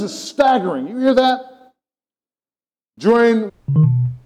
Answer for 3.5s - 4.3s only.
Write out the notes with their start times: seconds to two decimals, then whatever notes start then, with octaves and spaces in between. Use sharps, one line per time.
3.68 C#3
3.76 D#3
3.83 B2